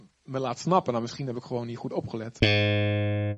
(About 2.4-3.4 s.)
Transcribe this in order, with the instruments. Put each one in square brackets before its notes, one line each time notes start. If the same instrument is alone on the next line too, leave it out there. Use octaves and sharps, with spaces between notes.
[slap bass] G#2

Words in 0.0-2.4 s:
me laat snappen. Nou, misschien heb ik gewoon niet goed opgelet.